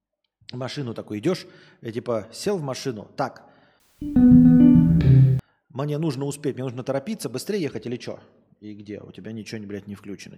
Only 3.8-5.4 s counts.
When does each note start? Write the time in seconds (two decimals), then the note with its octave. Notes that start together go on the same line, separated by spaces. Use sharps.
4.02 D4
4.16 B3
4.31 E3
4.45 B3
4.60 D4
4.75 E3
4.89 D2
5.05 C3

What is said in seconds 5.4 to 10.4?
мне нужно успеть, мне нужно торопиться, быстрее ехать или что? И где? У тебя ничего, блядь, не включено.